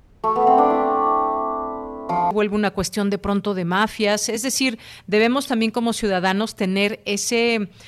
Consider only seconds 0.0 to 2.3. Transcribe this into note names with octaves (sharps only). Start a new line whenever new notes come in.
A3
B3
C4
D4
E4
F3 F4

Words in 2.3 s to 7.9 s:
vuelve una cuestión de pronto de mafias. Es decir, debemos también como ciudadanos tener ese,